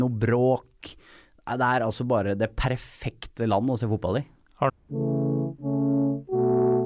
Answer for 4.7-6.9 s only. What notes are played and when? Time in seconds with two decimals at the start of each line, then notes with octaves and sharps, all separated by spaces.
4.90 C#3 E3 A3
5.61 C#3 A3 C#4
6.30 B2 A3 F#4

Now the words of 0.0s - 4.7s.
noe bråk. Det er altså bare det perfekte land å se fotball i. Har